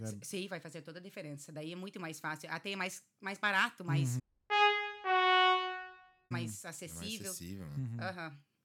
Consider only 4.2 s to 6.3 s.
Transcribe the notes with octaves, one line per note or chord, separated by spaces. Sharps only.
G#4
F#4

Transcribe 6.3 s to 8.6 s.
mais É mais acessível. acessível, né? Uhum. Aham.